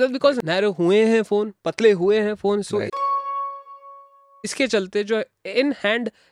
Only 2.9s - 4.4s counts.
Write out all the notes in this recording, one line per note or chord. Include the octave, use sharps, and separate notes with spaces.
C#5 C#6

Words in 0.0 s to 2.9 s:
साथ बिकॉज़ नैरो हुए हैं फ़ोन पतले हुए हैं फ़ोन सो Right.